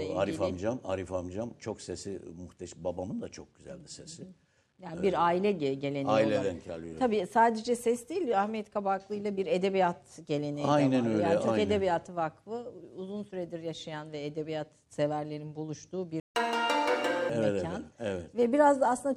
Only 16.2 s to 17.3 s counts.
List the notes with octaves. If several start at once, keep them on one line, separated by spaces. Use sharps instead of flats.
A#3
A#4
D4
B2
F3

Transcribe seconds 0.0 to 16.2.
ilgili. Arif amcam, Arif amcam çok sesi muhteşem. Babamın da çok güzeldi sesi. Yani bir aile ge- geleneği Aileden olarak. geliyor. Tabii sadece ses değil Ahmet Kabaklı ile bir edebiyat geleneği Aynen de var. öyle, Yani Türk aynen. Edebiyatı Vakfı uzun süredir yaşayan ve edebiyat severlerin buluştuğu bir